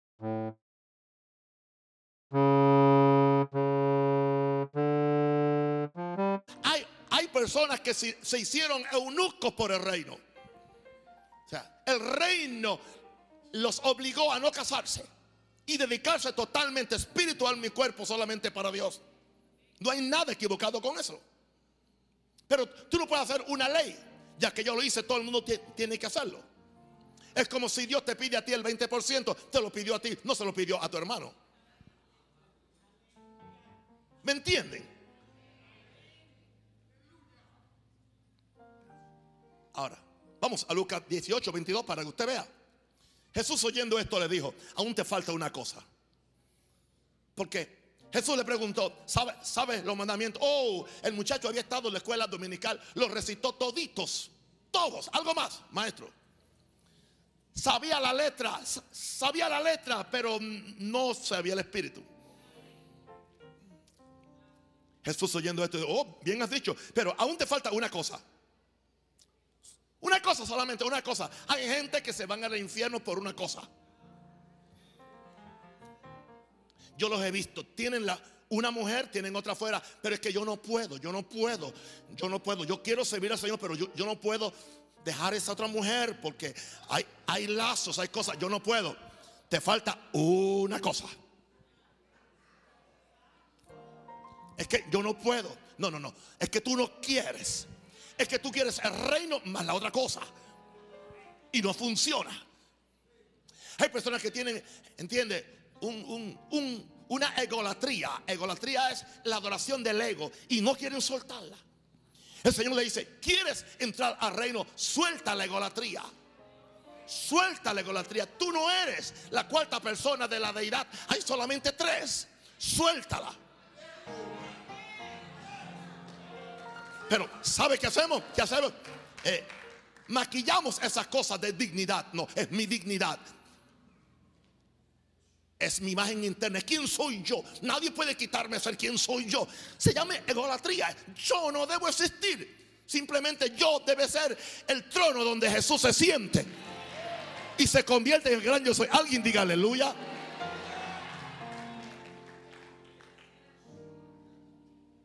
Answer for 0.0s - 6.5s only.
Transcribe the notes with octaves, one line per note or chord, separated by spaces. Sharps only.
A2
C#3
C#3
D3
F3
G3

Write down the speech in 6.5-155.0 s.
hay, hay personas que se, se hicieron eunucos por el reino. O sea, el reino los obligó a no casarse y dedicarse totalmente espiritual mi cuerpo solamente para Dios. No hay nada equivocado con eso. Pero tú no puedes hacer una ley ya que yo lo hice, todo el mundo tiene que hacerlo. Es como si Dios te pide a ti el 20%, te lo pidió a ti, no se lo pidió a tu hermano. ¿Me entienden? Ahora, vamos a Lucas 18, 22 para que usted vea Jesús oyendo esto le dijo, aún te falta una cosa. Porque Jesús le preguntó, ¿sabe, ¿sabe los mandamientos? Oh, el muchacho había estado en la escuela dominical, los recitó toditos, todos, algo más, maestro. Sabía la letra, sabía la letra, pero no sabía el espíritu. Jesús oyendo esto, oh, bien has dicho, pero aún te falta una cosa. Una cosa solamente, una cosa. Hay gente que se van al infierno por una cosa. Yo los he visto. Tienen la, una mujer, tienen otra afuera. Pero es que yo no puedo, yo no puedo. Yo no puedo. Yo quiero servir al Señor, pero yo, no puedo dejar esa otra mujer porque hay, hay lazos, hay cosas. Yo no puedo. Te falta una cosa. Es que yo no puedo. No, no, no. Es que tú no quieres es que tú quieres el reino más la otra cosa. Y no funciona. Hay personas que tienen, entiende, una egolatría. Egolatría es la adoración del ego y no quieren soltarla. El Señor le dice, ¿quieres entrar al reino? Suelta la egolatría. Suelta la egolatría. Tú no eres la cuarta persona de la deidad. Hay solamente tres. Suéltala. Pero ¿sabe qué hacemos? ¿Qué hacemos? Eh, maquillamos esas cosas de dignidad. No, es mi dignidad. Es mi imagen interna. ¿Quién soy yo? Nadie puede quitarme ser quien soy yo. Se llama egolatría. Yo no debo existir. Simplemente yo debe ser el trono donde Jesús se siente. Y se convierte en el gran yo soy. Alguien diga aleluya.